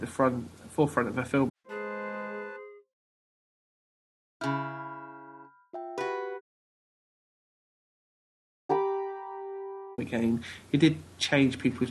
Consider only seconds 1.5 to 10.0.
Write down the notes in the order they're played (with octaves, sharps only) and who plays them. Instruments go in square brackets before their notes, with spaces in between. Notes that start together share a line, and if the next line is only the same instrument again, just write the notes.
[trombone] G#3 [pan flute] G#4 [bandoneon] B4 A5 [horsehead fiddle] C5
[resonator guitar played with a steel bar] C#3 E4 [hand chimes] B5 F6 G6
[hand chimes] F4 E5 G5
[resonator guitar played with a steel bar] F#4 B4 [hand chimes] G4 F#6
[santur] G4 A#5 B5 D6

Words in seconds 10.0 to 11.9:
again. He did change people's